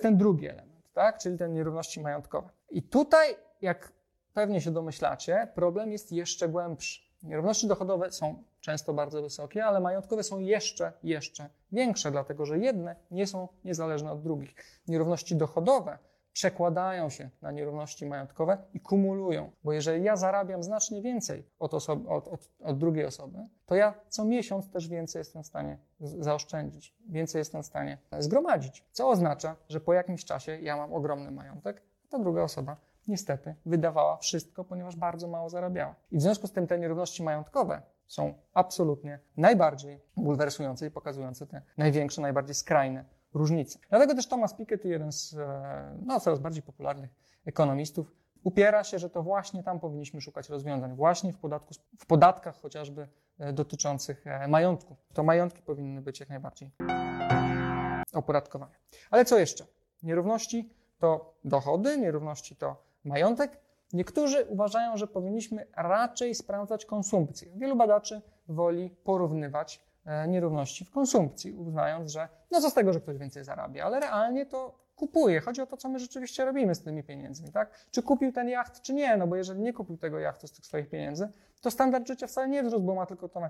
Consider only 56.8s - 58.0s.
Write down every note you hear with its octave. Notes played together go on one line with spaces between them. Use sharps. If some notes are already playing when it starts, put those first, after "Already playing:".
Already playing: C2 C3 F3
F#5
F5
C2 C3 F3 F#5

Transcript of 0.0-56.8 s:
ten drugi element, tak? czyli te nierówności majątkowe. I tutaj, jak pewnie się domyślacie, problem jest jeszcze głębszy. Nierówności dochodowe są często bardzo wysokie, ale majątkowe są jeszcze, jeszcze większe, dlatego że jedne nie są niezależne od drugich. Nierówności dochodowe przekładają się na nierówności majątkowe i kumulują, bo jeżeli ja zarabiam znacznie więcej od, osoby, od, od, od drugiej osoby, to ja co miesiąc też więcej jestem w stanie zaoszczędzić, więcej jestem w stanie zgromadzić, co oznacza, że po jakimś czasie ja mam ogromny majątek, a ta druga osoba niestety wydawała wszystko, ponieważ bardzo mało zarabiała. I w związku z tym te nierówności majątkowe są absolutnie najbardziej bulwersujące i pokazujące te największe, najbardziej skrajne różnice. Dlatego też Thomas Piketty, jeden z e, no, coraz bardziej popularnych ekonomistów, upiera się, że to właśnie tam powinniśmy szukać rozwiązań, właśnie w, podatku, w podatkach chociażby e, dotyczących e, majątku. To majątki powinny być jak najbardziej